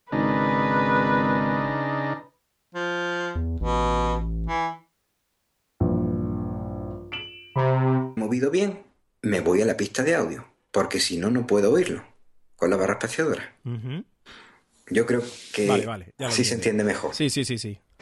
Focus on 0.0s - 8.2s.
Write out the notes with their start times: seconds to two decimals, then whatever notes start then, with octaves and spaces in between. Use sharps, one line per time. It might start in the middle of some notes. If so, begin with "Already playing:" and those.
0.12 G#1 C#3 D4 D#4 B4
2.75 F3
3.35 E2
3.60 A1 B2
4.47 E3
5.80 A#1 G2 E3
7.12 D7 E7 F#7
7.56 C3 A#5 B5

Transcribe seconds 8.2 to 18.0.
movido bien, me voy a la pista de audio, porque si no, no puedo oírlo con la barra espaciadora. Yo creo que Vale, así se entiende mejor. Sí, sí, sí, sí.